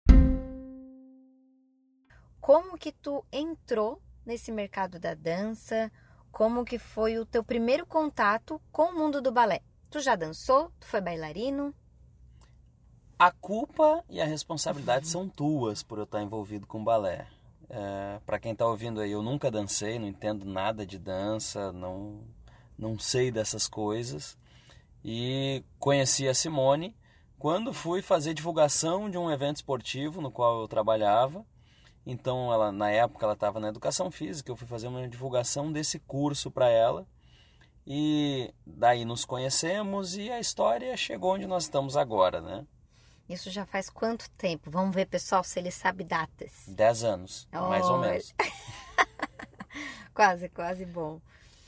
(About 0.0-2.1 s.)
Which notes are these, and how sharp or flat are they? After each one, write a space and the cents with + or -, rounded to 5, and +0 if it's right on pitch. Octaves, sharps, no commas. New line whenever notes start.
C4 +0